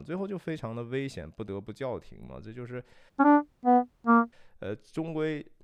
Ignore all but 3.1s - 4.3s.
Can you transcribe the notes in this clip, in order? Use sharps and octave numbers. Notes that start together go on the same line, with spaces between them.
C#4
D4
B3
A#3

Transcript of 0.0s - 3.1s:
最后就非常的危险，不得不叫停嘛。这就是，